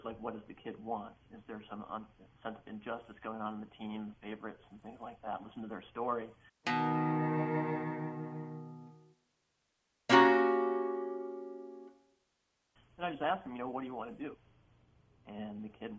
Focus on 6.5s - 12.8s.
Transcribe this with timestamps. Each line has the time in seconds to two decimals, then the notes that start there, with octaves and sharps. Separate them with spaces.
6.67 B2 D#3
10.09 A#3 C4 C#4 E4 F#4 G4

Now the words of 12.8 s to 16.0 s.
and I just ask them, you know, what do you want to do? And the kid